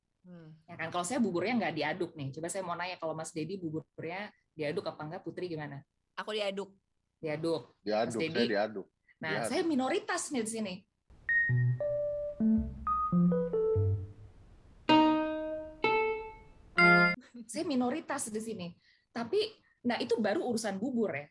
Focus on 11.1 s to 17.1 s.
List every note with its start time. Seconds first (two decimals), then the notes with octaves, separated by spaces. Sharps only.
11.29 A#6
11.49 B2
11.80 D5
12.40 A3
12.58 C2
12.87 D#6
13.12 F3
13.32 B4
13.53 A4
13.76 G2
14.89 D#4
15.84 A4
16.78 F3 G#3 F4 F6 C7